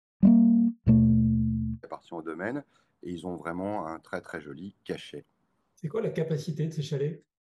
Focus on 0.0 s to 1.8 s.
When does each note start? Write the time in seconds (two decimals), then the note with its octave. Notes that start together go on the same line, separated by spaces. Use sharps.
0.23 G3 A3 A#3
0.86 D#2 B2 A3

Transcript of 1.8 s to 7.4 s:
appartient au domaine. Et ils ont vraiment un très très joli cachet. C'est quoi la capacité de ces chalets?